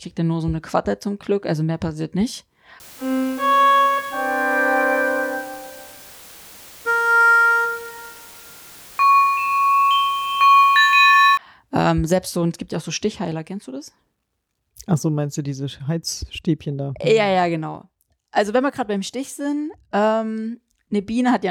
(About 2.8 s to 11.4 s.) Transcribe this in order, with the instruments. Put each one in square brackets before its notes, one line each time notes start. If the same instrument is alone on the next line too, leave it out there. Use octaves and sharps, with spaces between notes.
[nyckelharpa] C4
C#5
[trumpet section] C4 D4 B4 C5 D5 G5
[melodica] A#4
[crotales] C#6
E7
G7
C#6
A6
D#7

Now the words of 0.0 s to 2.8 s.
krieg dann nur so eine Quatte zum Glück, also mehr passiert nicht.